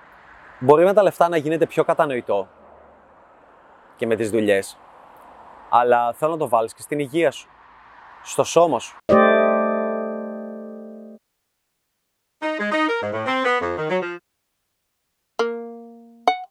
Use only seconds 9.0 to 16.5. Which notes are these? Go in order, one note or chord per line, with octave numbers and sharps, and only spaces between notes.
A3 G4 C5 D5 D#5
D#4
G#3
D#4
A#4
G#2
A2
C4
B3
F2
D#3
F#3
F3
A#3
F#5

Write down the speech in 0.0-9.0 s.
μπορεί με τα λεφτά να γίνεται πιο κατανοητό και με τις δουλειές, αλλά θέλω να το βάλεις και στην υγεία σου, στο σώμα σου.